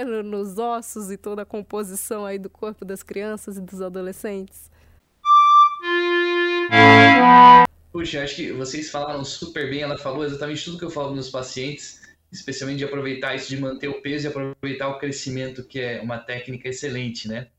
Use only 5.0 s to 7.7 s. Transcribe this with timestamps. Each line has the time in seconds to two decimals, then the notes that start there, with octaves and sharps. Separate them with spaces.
5.24 D6
5.82 F4
6.71 A2 C#4 E4 F5
7.15 F3 B3